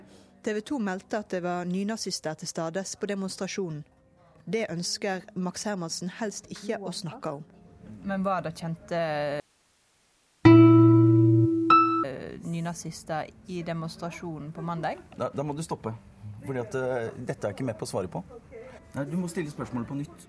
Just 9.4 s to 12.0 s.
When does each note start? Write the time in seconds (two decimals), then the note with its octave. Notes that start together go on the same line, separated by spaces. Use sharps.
10.45 A#2 E4
11.70 E6